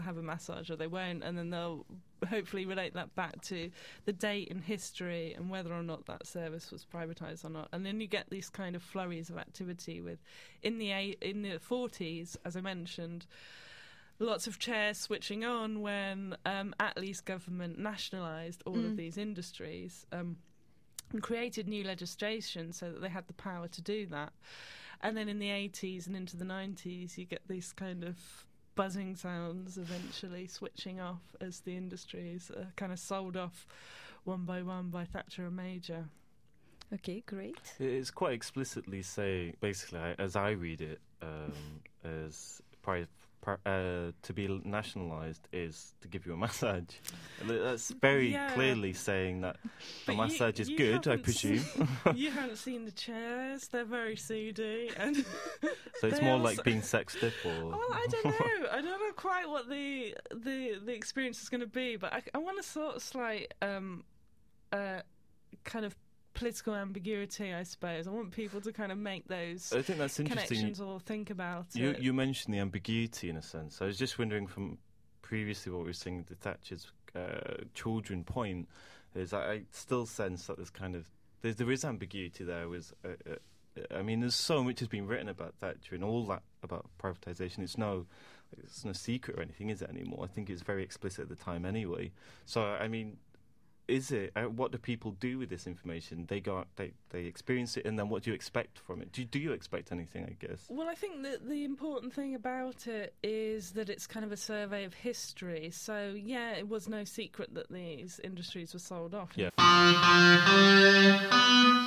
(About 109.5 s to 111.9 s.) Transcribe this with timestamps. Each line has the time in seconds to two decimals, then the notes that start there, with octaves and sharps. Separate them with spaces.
109.59 F3
110.03 F3
110.46 G3
111.32 B3